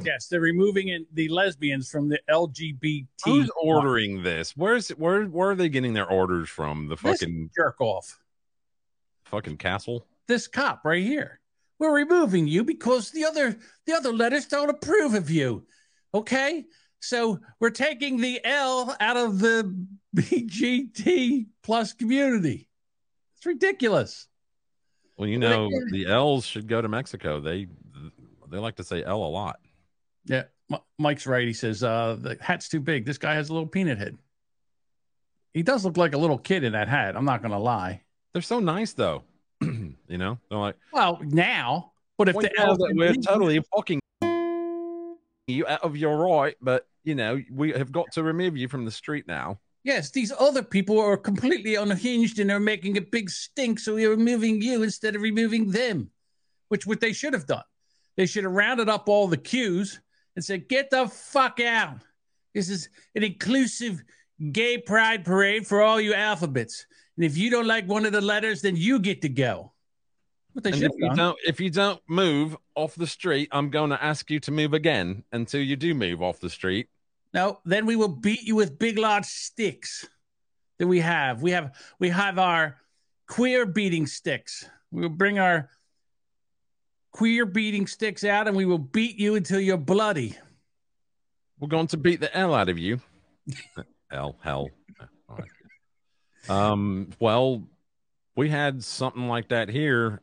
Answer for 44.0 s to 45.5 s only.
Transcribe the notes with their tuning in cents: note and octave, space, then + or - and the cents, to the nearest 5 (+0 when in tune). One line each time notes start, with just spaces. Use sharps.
F4 -40